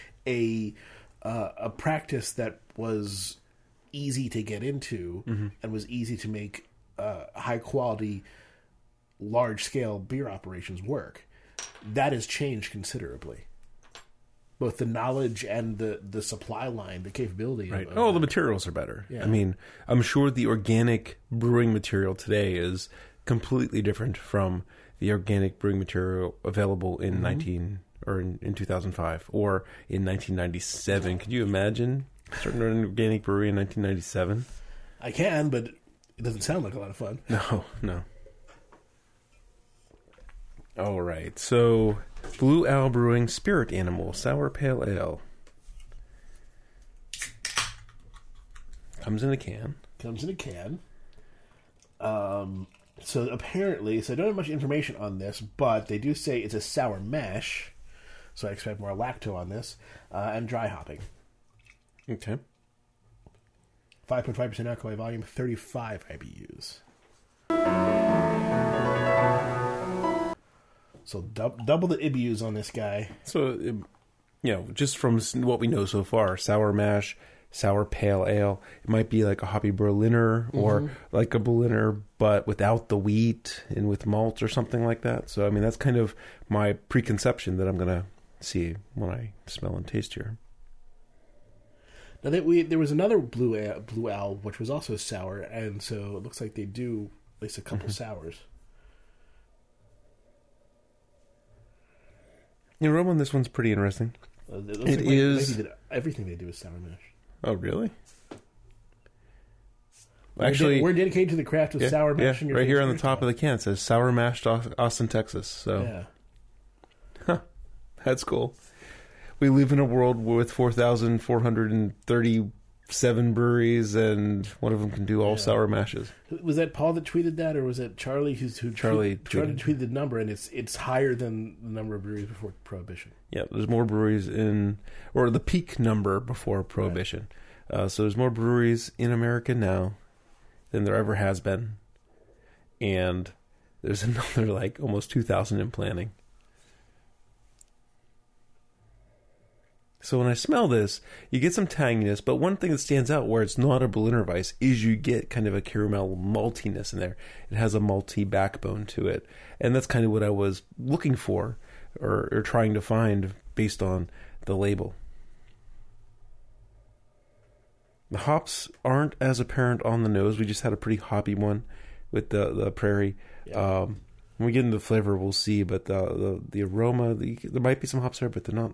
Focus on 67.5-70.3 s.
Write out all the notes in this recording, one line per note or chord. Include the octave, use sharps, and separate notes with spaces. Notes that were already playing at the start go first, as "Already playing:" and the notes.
Already playing: E4
F#2
A3
E2
A3
B2
B2 C#5
B4
B2 C#5
E5
B2 A5
B2
B3
F#3
E4 B5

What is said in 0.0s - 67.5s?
a uh, a practice that was easy to get into and was easy to make uh, high quality, large scale beer operations work. That has changed considerably. Both the knowledge and the, the supply line, the capability. Right. Of, Oh, the materials are better. Yeah. I mean, I'm sure the organic brewing material today is completely different from the organic brewing material available in mm-hmm. 19 or in, in 2005 or in 1997. Could you imagine starting an organic brewery in 1997? I can, but it doesn't sound like a lot of fun. No, no. All right. So, Blue Owl Brewing Spirit Animal Sour Pale Ale comes in a can. Comes in a can. Um, so apparently, so I don't have much information on this, but they do say it's a sour mash. So I expect more lacto on this uh, and dry hopping. Okay. Five point five percent alcohol by volume, thirty five IBUs.